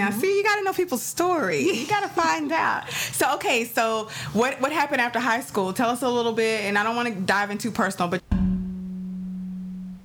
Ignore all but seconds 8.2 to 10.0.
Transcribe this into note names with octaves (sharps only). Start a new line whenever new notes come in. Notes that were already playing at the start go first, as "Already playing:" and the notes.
F#3